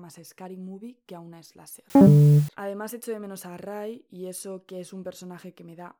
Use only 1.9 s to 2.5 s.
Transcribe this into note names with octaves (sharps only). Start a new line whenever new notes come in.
C#4
G3
D3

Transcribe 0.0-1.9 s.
más a Scary Movie que a una slasher.